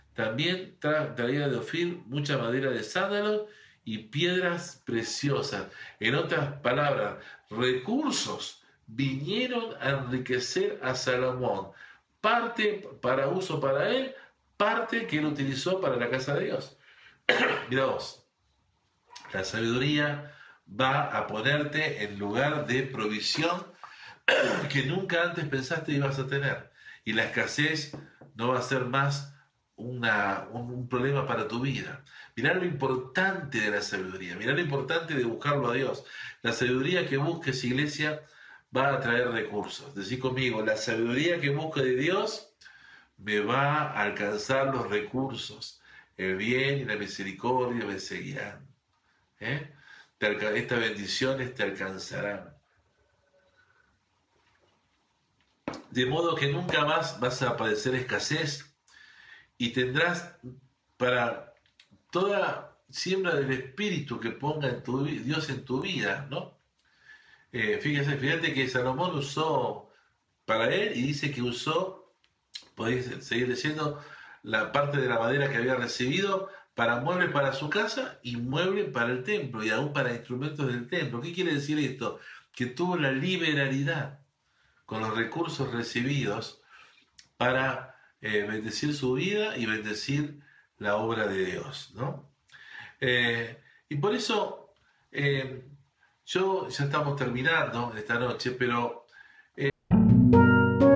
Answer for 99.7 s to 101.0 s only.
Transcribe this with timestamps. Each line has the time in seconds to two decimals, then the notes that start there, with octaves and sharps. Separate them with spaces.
99.91 A1 F#3 A3
100.09 B2
100.33 G2 A#4
100.80 C#4 C#5